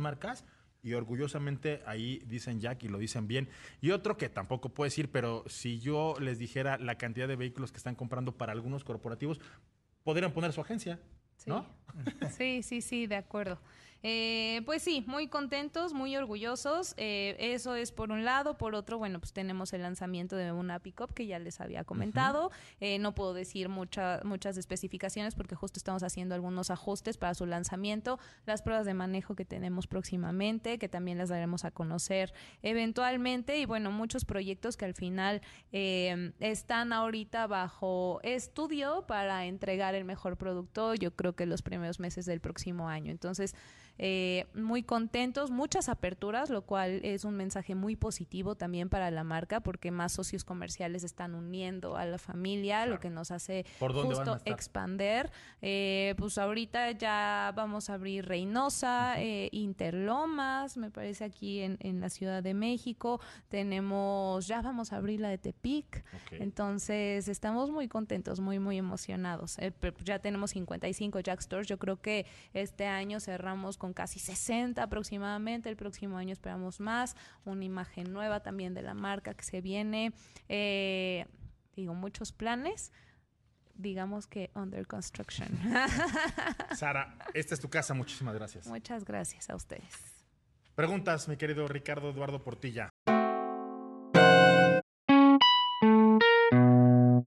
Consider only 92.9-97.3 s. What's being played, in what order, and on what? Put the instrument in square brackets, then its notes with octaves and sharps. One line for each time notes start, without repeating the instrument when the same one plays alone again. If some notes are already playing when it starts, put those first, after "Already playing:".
[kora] A3 C4 F#4
[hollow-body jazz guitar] F#2 C3 F3 [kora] D#3 [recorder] C5 [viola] F#5
[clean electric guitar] C#4
B5
A3
A#4
B2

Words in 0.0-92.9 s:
marcas y orgullosamente ahí dicen Jack y lo dicen bien. Y otro que tampoco puedo decir, pero si yo les dijera la cantidad de vehículos que están comprando para algunos corporativos, podrían poner su agencia, Sí. ¿no? Sí, sí, sí, de acuerdo. Eh, pues sí, muy contentos, muy orgullosos. Eh, eso es por un lado. Por otro, bueno, pues tenemos el lanzamiento de una pickup que ya les había comentado. Eh, no puedo decir mucha- muchas especificaciones porque justo estamos haciendo algunos ajustes para su lanzamiento. Las pruebas de manejo que tenemos próximamente, que también las daremos a conocer eventualmente. Y bueno, muchos proyectos que al final eh, están ahorita bajo estudio para entregar el mejor producto. Yo creo que los primeros meses del próximo año. Entonces, eh, muy contentos, muchas aperturas, lo cual es un mensaje muy positivo también para la marca, porque más socios comerciales están uniendo a la familia, lo que nos hace ¿Por dónde van justo expander. Eh, pues ahorita ya vamos a abrir Reynosa, eh, Interlomas, me parece aquí en, en la Ciudad de México. Tenemos, ya vamos a abrir la de Tepic. Entonces, estamos muy contentos, muy, muy emocionados. Eh, ya tenemos 55 Jack Stores. Yo creo que este año cerramos con casi 60 aproximadamente. El próximo año esperamos más. Una imagen nueva también de la marca que se viene. Eh, digo, muchos planes. Digamos que under construction. Sara, esta es tu casa, muchísimas gracias. Muchas gracias a ustedes. Preguntas, mi querido Ricardo Eduardo Portilla.